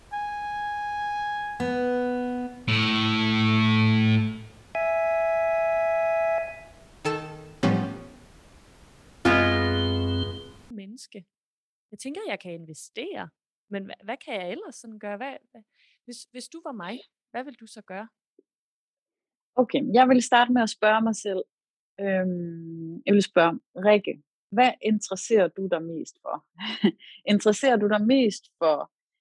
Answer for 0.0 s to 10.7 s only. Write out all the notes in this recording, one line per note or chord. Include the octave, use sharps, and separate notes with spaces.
G#5
B3
A2 E4
E5 G#5
D#3 A4 A5
A2 E3 F3 G3 B3 C#4
F#2 G#3 B3 C4 F4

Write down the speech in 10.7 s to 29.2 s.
menneske? Jeg tænker, jeg kan investere, men hvad, hvad kan jeg ellers sådan gøre? Hvad, hvad, hvis, hvis du var mig, hvad vil du så gøre? Okay, jeg vil starte med at spørge mig selv. Øhm, jeg vil spørge, Rikke, hvad interesserer du dig mest for? interesserer du dig mest for